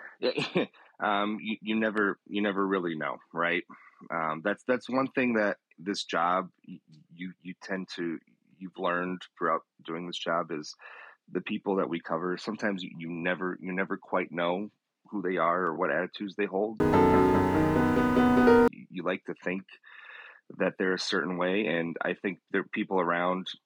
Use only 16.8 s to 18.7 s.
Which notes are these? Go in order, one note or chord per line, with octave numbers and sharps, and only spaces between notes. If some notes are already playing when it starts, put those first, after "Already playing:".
Already playing: F#2 D#3 B3 G#4
F#2 A4
F#2
F#2
D#3
B3
B3
B3
B3
A#4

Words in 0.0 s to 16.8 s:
um, you, you, never you never really know, right? Um, that's that's one thing that this job you you tend to you've learned throughout doing this job is the people that we cover sometimes you, never you never quite know who they are or what attitudes they hold.